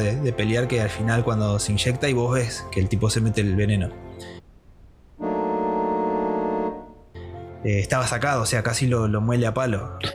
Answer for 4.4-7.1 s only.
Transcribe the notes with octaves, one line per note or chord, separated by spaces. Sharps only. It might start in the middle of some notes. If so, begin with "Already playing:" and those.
F#3 A3 A#3 D4 D#4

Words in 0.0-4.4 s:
de, pelear que al final cuando se inyecta y vos ves que el tipo se mete el veneno.